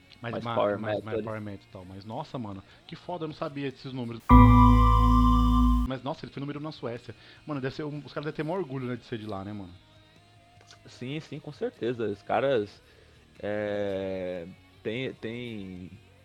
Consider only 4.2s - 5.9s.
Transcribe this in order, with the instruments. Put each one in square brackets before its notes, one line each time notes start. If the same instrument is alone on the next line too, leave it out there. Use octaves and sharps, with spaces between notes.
[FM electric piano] A1 B3 B5 C6 D6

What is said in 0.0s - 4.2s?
Mais, mais, ma power, mais, metal, mais power metal e tal. Mas nossa, mano, que foda, eu não sabia desses números.